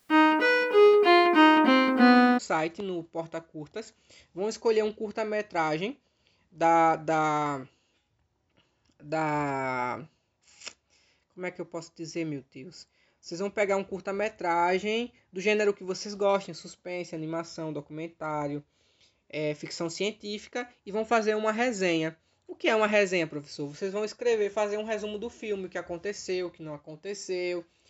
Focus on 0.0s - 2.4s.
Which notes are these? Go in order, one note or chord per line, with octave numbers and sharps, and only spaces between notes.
D#4
B4
G#4
F4
D#4
C4
B3